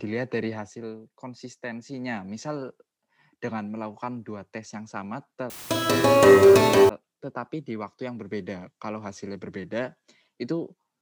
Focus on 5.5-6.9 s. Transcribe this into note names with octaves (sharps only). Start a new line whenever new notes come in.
E4
E2
C#4
G2
F#2
A3
G2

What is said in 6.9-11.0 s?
tetapi di waktu yang berbeda. Kalau hasilnya berbeda, itu